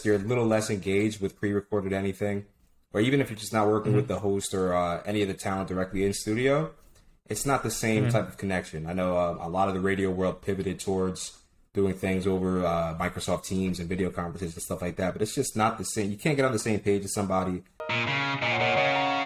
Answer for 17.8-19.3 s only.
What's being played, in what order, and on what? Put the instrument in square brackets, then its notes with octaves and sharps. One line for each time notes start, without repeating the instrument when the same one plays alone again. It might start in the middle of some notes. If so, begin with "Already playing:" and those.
Already playing: [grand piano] A#4 D#5
[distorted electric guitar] A#2
C#3
[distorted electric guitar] A#2 [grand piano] D#5 G#5
[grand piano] C#5 F#5
[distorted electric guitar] A#2 [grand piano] A#4 D#5
[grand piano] C#5 F#5
[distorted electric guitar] C#3 [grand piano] D#5 G#5
[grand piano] F#5 A#5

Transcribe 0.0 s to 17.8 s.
you're a little less engaged with pre-recorded anything or even if you're just not working mm-hmm. with the host or uh, any of the talent directly in studio it's not the same mm-hmm. type of connection. I know uh, a lot of the radio world pivoted towards doing things over uh, Microsoft Teams and video conferences and stuff like that, but it's just not the same. You can't get on the same page as somebody